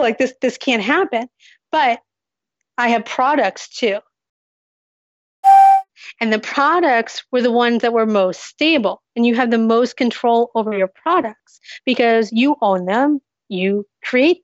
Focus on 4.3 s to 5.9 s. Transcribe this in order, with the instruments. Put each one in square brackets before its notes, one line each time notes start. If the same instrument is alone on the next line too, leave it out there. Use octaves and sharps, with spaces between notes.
[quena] G5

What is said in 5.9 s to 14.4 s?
And the products were the ones that were most stable. And you have the most control over your products because you own them, you create